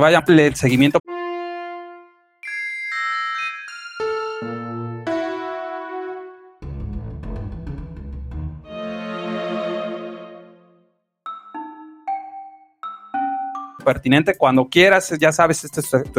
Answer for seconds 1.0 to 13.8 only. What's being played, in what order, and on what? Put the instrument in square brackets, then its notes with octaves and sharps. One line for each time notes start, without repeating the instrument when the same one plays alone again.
[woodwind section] F4
[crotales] G#6 C7 D7
C7
E6 G6 A#6
A6 A#6
G6 D#7
[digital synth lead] F6
[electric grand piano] A4
[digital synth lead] A#2
[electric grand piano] E4 [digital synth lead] F#4
[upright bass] C#2
G#2
A1
D2
F1
G2
E3
C#3
E3
C#2
B2
D#2
[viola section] F3 A3 F4 C#5 D#5
[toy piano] E6
D#4
G5
E6
C#4
D6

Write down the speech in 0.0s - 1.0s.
vaya el seguimiento